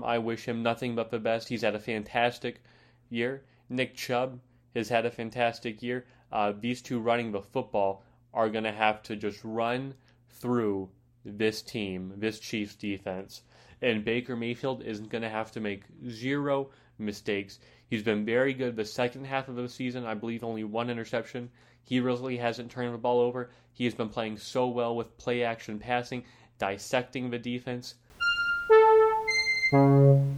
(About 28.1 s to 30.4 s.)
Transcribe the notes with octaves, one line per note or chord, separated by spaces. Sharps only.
F6
A4
C7
C#3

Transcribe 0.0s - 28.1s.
I wish him nothing but the best. He's had a fantastic year. Nick Chubb has had a fantastic year. Uh, these two running the football are going to have to just run through this team, this Chiefs defense. And Baker Mayfield isn't going to have to make zero mistakes. He's been very good the second half of the season. I believe only one interception. He really hasn't turned the ball over. He has been playing so well with play action passing, dissecting the defense.